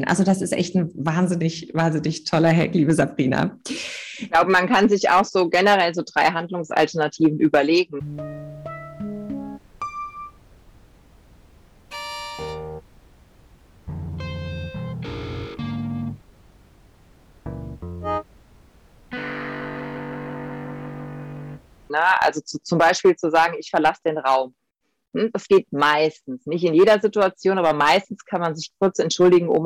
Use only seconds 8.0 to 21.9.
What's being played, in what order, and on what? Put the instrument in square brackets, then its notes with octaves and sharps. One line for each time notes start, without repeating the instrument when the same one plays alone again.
[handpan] D3
D#5
E5
G#3
C#4
[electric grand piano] D6
[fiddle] D5 A#5
[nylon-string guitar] D#2
[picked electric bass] F2 D3 E3
[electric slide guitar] C5
[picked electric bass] B2 E3 G3
[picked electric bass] F1 A#1 D4 [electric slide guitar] E4 G#4 A#4
[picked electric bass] G#2 D3 [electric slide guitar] A#3
[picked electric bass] C#2 A#2 E3
F2
[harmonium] D#4 G#4 D#5
[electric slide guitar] D3 B3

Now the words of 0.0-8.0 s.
Also das ist echt ein wahnsinnig, wahnsinnig toller Hack, liebe Sabrina. Ich glaube, man kann sich auch so generell so drei Handlungsalternativen überlegen.